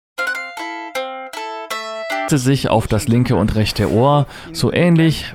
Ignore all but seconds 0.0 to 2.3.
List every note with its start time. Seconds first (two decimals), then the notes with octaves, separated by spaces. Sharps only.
0.18 C4 F5
0.27 F#5
0.35 F5
0.57 E4 A4
0.95 C4
1.33 E4 A4
1.70 A3 E5
2.10 D4 G4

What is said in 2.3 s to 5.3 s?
sie sich auf das linke und rechte Ohr, so ähnlich